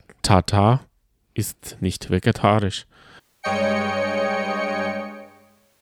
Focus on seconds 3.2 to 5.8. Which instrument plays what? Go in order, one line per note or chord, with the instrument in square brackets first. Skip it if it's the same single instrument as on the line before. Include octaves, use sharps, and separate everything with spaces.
[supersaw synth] G2 G#3 C#5 D#5 G5 C#7